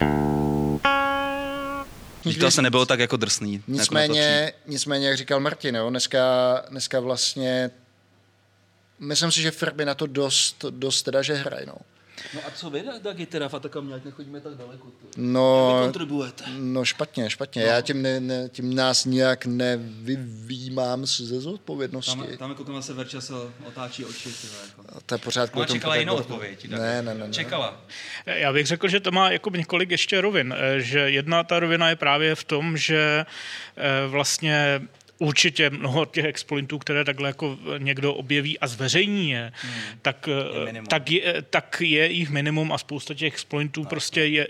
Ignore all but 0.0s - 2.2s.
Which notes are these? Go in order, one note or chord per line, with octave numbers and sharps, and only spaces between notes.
D2
C#4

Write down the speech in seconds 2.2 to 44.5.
nikdy To se nebylo tak jako drsný. Nicméně, jako nicméně jak říkal Martin, jo, dneska, dneska vlastně myslím si, že firmy na to dost, dost teda, že hrají. No. No a co vy, taky teda, Fatakam, nějak nechodíme tak daleko. To. No, kontribuujete? No špatně, špatně. No. Já tím, ne, ne, tím nás nějak nevyvímám ze zodpovědnosti. Tam, tam jako se Verča se otáčí oči. Tyhle, jako. To je pořád Ona čekala jinou odpověď. Ne, ne, ne, ne. Čekala. Já bych řekl, že to má jako několik ještě rovin. Eh, že jedna ta rovina je právě v tom, že eh, vlastně určitě mnoho těch exploitů, které takhle jako někdo objeví a zveřejní je, hmm. tak, je tak, je, tak je jich minimum a spousta těch exploitů tak, prostě je,